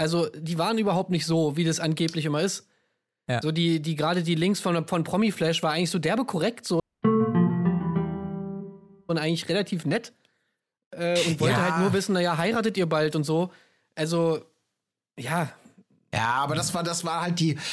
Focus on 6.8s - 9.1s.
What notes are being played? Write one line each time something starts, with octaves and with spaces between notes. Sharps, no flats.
C2 A3
A#2
C2 F3
F3
E2 G3
E3
E2 G3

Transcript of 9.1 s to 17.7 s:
und eigentlich relativ nett. Äh, und wollte Ja. halt nur wissen, naja, heiratet ihr bald und so. Also, ja, Ja, aber das war, das war halt die